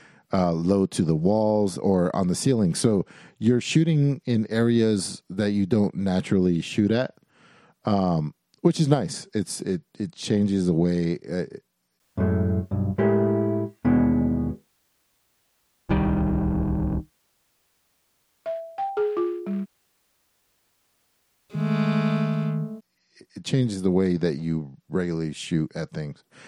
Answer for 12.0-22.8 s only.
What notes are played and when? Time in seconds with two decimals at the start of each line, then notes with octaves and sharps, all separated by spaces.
12.17 F#2 A2 G#3 A3
12.71 B1 G2
12.98 A2 G#3 A3 E4 G4 A#4
13.85 D#2 B2 E3 G#3 B3 D4
15.89 D1 C2 D#3 G3
18.46 E5
18.78 G5
18.97 G#4
19.17 F4
19.47 G3
21.55 D#3 G#3 A3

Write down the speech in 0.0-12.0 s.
uh, low to the walls or on the ceiling. So you're shooting in areas that you don't naturally shoot at which is nice. It's it it changes the way uh,